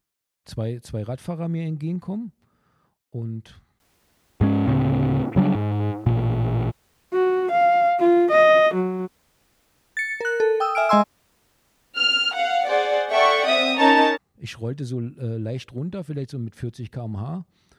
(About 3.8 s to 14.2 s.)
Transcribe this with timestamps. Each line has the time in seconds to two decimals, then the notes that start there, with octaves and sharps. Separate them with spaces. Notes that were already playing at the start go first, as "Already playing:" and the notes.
4.41 G#2 G#3 C#4
4.67 D2 A2 C#3 C4
5.36 C#3 F#3 G3 D4
5.55 G#2
6.06 A1 A#2
7.13 F#4
7.51 F5
7.99 F4
8.31 D#5
8.74 F#3
9.97 A6 C#7
10.20 A#4 F#6
10.40 A4
10.60 G5 D#6 E6
10.75 E5 G#5 F6 D7
10.89 G#3 D#5 G#5 C6 E6
11.96 F6
12.34 F5 F#5
12.66 G#4 C5 D5 F#5
13.09 A4 D5 E5 F#5 G5 C#6
13.45 C4 E5 D#6
13.77 C#4 D#4 A#4 C#5 A5 A#5